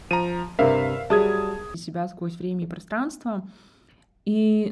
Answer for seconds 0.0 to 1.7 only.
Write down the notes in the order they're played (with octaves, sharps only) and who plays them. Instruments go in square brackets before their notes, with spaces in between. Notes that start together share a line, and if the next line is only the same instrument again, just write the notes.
[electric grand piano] F3 A#5 [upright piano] D#7
[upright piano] G2 C3 [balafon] A#4 C5 [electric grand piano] E5 F5
[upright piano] F#3 G3 [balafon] G#4 E5 [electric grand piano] A5 D#6 G#6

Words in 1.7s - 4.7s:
себя сквозь время и пространство. И